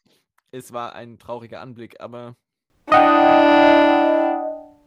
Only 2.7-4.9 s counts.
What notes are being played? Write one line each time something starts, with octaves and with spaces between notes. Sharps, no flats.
D4 E4 D#5 F#5 G5